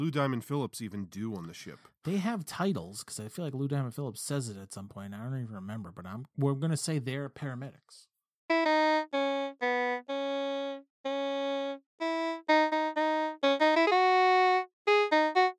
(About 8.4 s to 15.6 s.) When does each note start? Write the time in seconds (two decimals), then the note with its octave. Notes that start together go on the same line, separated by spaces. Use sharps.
8.50 E4
8.66 D#4
9.14 C#4
9.62 B3
10.09 C#4
11.06 C#4
12.01 E4
12.49 D#4
12.72 D#4
12.97 D#4
13.44 C#4
13.61 D#4
13.77 E4
13.87 G#4
13.92 F#4
14.88 G#4
15.12 D#4
15.36 F#4